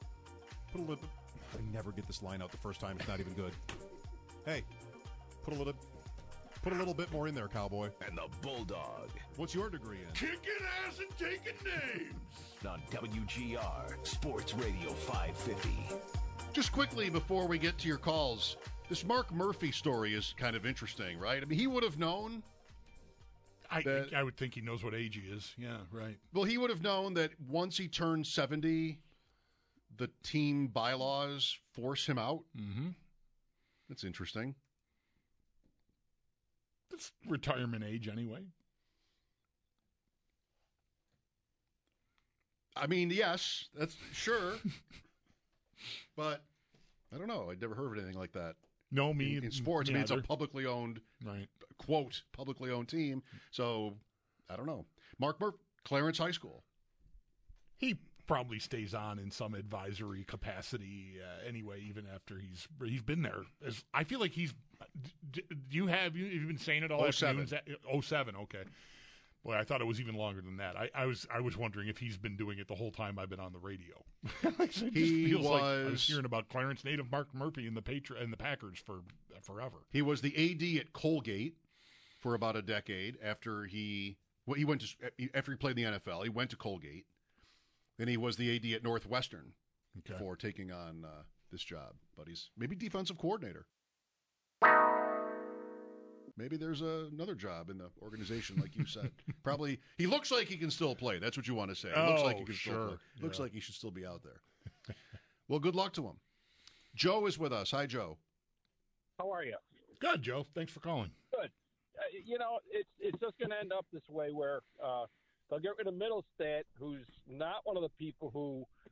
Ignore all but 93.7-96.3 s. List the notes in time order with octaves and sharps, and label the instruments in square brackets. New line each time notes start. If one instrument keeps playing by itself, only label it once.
[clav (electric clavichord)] A3 B3 D#4 F#4